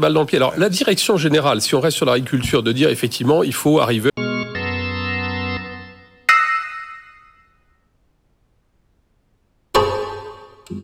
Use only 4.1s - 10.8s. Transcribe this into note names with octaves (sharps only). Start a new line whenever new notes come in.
B2 G#3 C#6 F6
F#2 B3 A5 A#5 C6 E6
D#6 E6 F#6 A#6 C7 C#7
G#4 C5 A5 B5 C#6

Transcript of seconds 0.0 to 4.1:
balles dans le pied. Alors, la direction générale, si on reste sur l'agriculture, de dire effectivement, il faut arriver